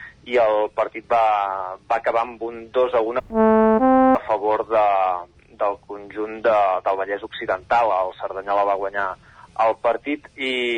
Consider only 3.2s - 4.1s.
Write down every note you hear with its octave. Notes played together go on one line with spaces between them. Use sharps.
A3
C4